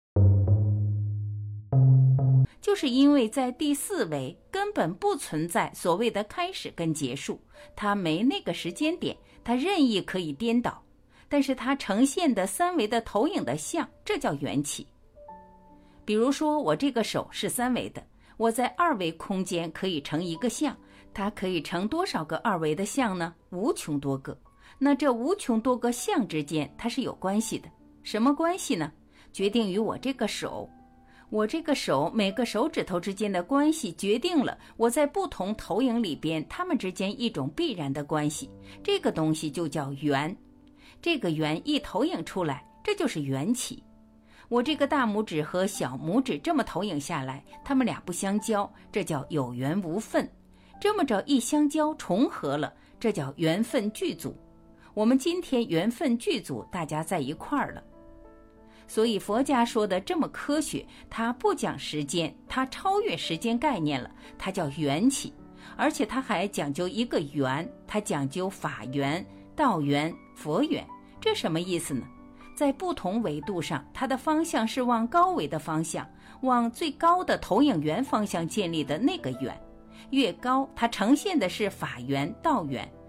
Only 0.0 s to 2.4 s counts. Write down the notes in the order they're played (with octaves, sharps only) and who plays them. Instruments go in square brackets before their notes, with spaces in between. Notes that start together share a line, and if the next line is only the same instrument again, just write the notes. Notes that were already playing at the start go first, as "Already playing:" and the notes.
[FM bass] G2
G#2
C3
C3